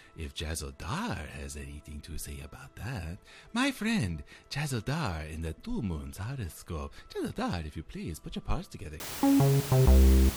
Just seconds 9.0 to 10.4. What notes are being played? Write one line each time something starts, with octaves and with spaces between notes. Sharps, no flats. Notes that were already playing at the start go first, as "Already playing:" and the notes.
C#4
C#3
C3
C2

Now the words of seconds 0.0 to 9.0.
If Jazodar has anything to say about that, my friend Jazodar in the Two Moons horoscope. Jazodar, if you please, put your parts together.